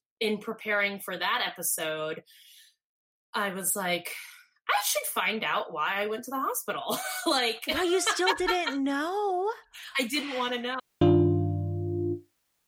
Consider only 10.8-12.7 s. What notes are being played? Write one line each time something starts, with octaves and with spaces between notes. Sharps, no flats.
G2 D#3 D4 F4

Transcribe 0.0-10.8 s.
in preparing for that episode, I was like, I should find out why I went to the hospital. like, wow, you still didn't know. I didn't want to know.